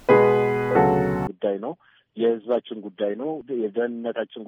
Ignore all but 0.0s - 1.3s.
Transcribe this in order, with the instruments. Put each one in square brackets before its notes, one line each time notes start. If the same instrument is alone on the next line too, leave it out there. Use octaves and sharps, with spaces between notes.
[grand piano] B2 G#3 B3 G#4 B4
B4
D2 C#3 F#3 F#4 A4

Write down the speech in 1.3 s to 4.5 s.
ጉዳይ ነው። የህዝባችን ጉዳይ ነው። የደህንነታችን